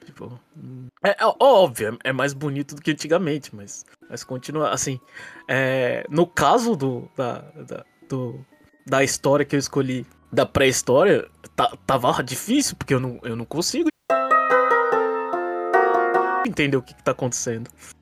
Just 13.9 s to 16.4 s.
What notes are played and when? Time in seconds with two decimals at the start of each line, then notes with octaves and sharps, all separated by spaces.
14.10 C4 E5
14.31 D#5
14.50 C4 B4
14.71 A#4
14.92 C4 A4
15.33 F4
15.73 A#3 F#4
15.94 F4
16.14 A#3 F#4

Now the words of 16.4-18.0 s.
entender o que, que tá acontecendo,